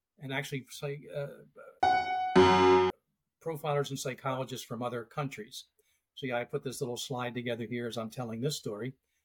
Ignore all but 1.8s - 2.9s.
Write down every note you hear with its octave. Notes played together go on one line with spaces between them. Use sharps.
F#5
F#2